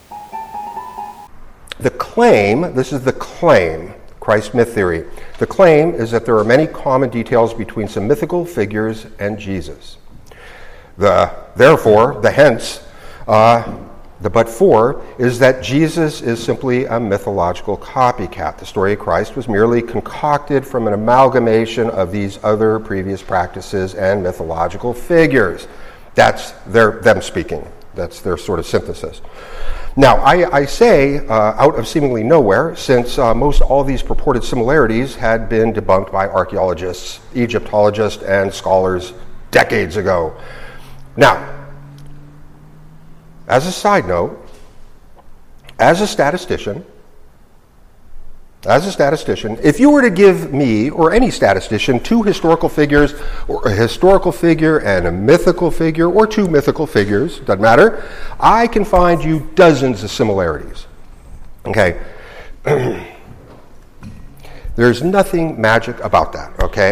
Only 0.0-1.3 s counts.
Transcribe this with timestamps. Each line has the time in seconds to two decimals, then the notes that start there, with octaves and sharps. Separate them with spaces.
0.11 G#5 A#5
0.32 G5 A5
0.54 G#5 A#5
0.67 A#5
0.76 A5 B5
0.97 G#5 A#5